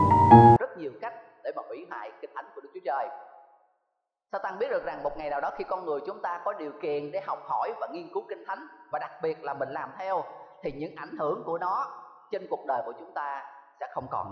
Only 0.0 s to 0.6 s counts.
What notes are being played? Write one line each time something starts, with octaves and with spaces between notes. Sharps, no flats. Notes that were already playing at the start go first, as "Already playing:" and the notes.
Already playing: G2 D#3 B5
A#5
A#2 G#5